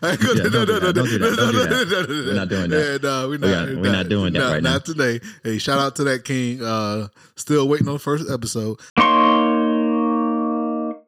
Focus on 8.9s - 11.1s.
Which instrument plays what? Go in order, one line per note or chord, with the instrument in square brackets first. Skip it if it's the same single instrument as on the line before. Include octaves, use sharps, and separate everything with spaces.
[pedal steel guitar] A#3 D#4 C#5 C6 C#6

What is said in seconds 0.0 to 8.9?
I ain't gonna Yeah, do do that. that. Don't do that. Do that. no, no, no, We're not doing that. Yeah, no, we're We not. got- we're not doing that not, right now. Not today. Hey, shout out to that king. Uh, still waiting on the first episode.